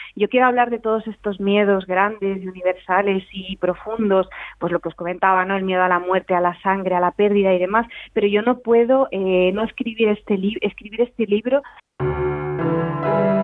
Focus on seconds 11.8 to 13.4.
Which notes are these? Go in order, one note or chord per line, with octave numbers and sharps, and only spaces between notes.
D2
D3 E3
G3 G#4 B4 E5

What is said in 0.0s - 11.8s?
yo quiero hablar de todos estos miedos grandes y universales y profundos, pues lo que os comentaba, ¿no? El miedo a la muerte, a la sangre, a la pérdida y demás, pero yo no puedo eh, no escribir este, escribir este libro